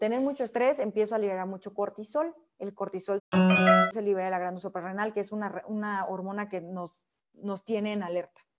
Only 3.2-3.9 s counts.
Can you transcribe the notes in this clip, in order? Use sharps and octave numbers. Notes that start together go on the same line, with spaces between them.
F#3
D#5
F#3
E5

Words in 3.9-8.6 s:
se libera de la glándula suprarrenal, que es una, una hormona que nos, nos tiene en alerta,